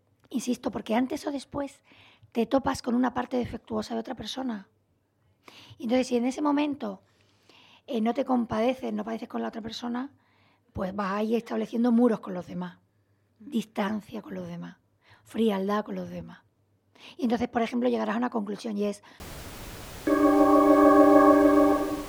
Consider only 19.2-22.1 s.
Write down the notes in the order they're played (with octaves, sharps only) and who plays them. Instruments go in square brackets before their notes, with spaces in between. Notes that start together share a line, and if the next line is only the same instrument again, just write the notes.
[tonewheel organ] D4 D#4 G4 C#5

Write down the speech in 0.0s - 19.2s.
Insisto, porque antes o después te topas con una parte defectuosa de otra persona. Entonces, si en ese momento eh, no te compadeces, no padeces con la otra persona, pues vas ahí estableciendo muros con los demás, distancia con los demás, frialdad con los demás. Y entonces, por ejemplo, llegarás a una conclusión y es,